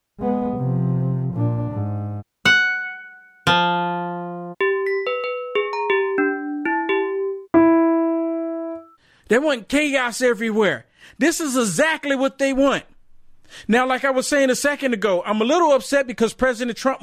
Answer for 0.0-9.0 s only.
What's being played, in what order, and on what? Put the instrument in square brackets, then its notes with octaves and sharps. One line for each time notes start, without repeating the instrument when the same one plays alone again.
[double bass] G#3 B3
C3 F3
A#2 D4
G#2
[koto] F#5
F3
[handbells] G4
B6
B4
B4
G#4
A#5
G4
D4
E4
G4
[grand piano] E4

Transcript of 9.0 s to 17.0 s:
They want chaos everywhere. This is exactly what they want. Now, like I was saying a second ago, I'm a little upset because President Trump